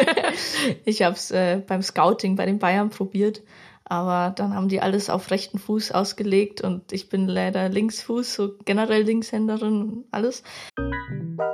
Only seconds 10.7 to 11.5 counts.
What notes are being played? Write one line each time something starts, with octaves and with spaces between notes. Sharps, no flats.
B1 B2 C#4 A#4 D#6 G6
B5 F#6 G#6 A#6 B6
B2 D3 G3
E3
G4 A#4 D#5 F#5 B5 F6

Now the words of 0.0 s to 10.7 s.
ich habe es äh, beim Scouting bei den Bayern probiert, aber dann haben die alles auf rechten Fuß ausgelegt und ich bin leider Linksfuß, so generell Linkshänderin und alles.